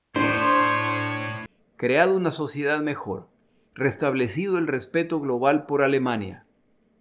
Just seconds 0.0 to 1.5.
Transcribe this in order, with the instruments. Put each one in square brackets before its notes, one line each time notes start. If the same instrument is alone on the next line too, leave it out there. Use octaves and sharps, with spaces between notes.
[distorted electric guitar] A2 [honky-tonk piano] D4 [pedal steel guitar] C5 [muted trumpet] C#5